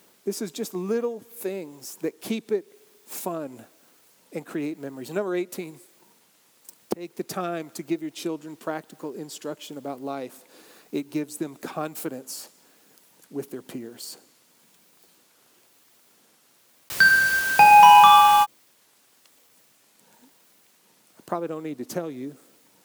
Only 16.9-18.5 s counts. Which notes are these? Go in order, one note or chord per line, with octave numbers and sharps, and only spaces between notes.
G6
G#5
B5
D6